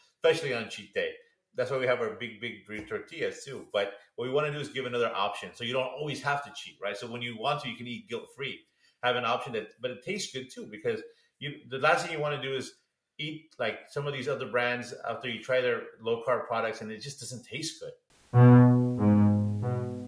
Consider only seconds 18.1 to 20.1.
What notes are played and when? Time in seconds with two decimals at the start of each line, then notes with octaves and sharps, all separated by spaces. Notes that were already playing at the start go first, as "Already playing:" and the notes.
18.34 B2
18.99 G#2
19.63 B2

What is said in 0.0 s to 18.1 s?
Especially on cheat day. That's why we have our big, big green tortillas too. But what we want to do is give another option, so you don't always have to cheat, right? So when you want to, you can eat guilt free. Have an option that, but it tastes good too because you. The last thing you want to do is eat like some of these other brands after you try their low carb products and it just doesn't taste good,